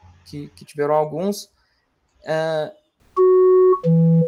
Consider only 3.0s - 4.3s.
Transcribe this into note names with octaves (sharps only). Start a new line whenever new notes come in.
F#4
E3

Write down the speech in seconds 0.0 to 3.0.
que, que tiveram alguns, uh,